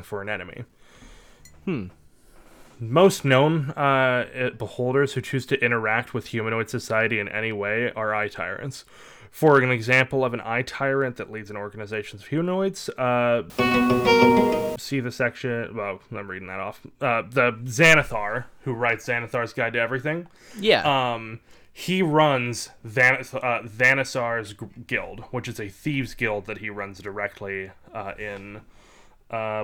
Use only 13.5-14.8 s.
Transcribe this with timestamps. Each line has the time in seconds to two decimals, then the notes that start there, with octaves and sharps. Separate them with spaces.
13.59 B2 F#4
13.74 B3
13.90 B2
14.05 B3 A#4
14.22 B2
14.37 G#3
14.53 D#4